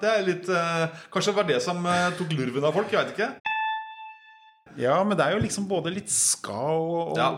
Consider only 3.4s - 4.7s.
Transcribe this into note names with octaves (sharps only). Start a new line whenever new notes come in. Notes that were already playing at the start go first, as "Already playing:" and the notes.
A5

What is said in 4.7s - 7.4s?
Ja, men det er jo liksom både litt ska og, og Ja.